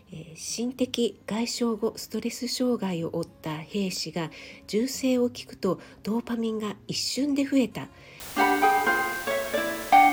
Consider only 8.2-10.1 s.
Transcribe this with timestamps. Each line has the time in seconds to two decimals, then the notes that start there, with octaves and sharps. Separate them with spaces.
8.36 D4 G4 F#5 B5
8.62 G#4 G5
8.86 F4 C5
9.27 C#5 E5
9.54 E4 D5
9.92 D4 F#5 G5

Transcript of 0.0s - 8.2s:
えー、心的外傷後ストレス障害を負った兵士が銃声を聞くとドーパミンが一瞬で増えた